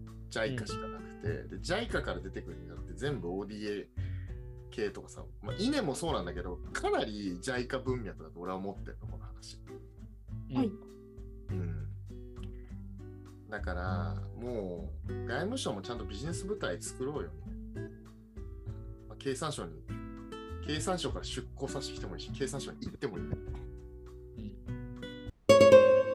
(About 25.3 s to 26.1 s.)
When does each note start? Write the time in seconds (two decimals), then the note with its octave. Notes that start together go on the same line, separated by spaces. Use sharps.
25.49 C#5
25.61 C#5
25.72 C5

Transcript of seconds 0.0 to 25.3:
JICA しかなくて、で JICA から出てくるんだって全部 ODA 系とかさ、まあ、稲もそうなんだけどかなり JICA 文脈だと俺は思ってるのこの話。はい。うん、だからもう外務省もちゃんとビジネス部隊作ろうよみたいな、まあ、経産省に経産省から出向させてきてもいいし経産省に行ってもいいんだけど、